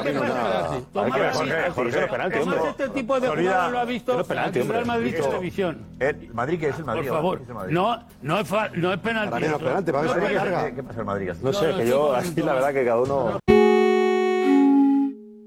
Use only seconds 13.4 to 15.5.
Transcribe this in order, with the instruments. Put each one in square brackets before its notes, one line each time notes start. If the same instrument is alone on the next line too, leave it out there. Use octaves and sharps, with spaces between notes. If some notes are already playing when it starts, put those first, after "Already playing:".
[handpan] A3 G#4 [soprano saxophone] F#4
[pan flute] C#4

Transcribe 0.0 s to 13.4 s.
Jorge, Jorge, eso no es penalti, hombre. este tipo de Florida, jugada lo ha visto no es penalti, el. Madrid que es el Madrid. Por favor, ¿qué es no, no es, fa- no es penalti. Para mí no es penalti, para mí No es una penalti. carga. ¿Qué, pasa el Madrid? No sé, que yo, aquí la verdad que cada uno...